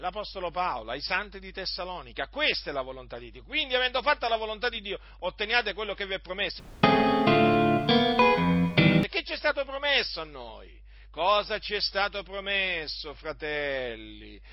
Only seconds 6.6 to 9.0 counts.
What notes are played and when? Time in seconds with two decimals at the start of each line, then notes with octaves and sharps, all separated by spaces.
6.84 A3 C4 C#4 G#4
7.27 A2 D3 A3 F4
7.89 A#3 B3
8.19 G#4 B4
8.37 F2
8.78 E2 D#3 E3 G3